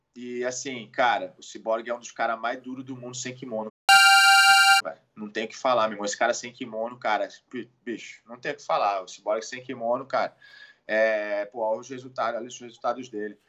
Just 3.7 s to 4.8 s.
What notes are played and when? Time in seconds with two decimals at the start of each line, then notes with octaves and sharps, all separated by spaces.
3.89 G5 F6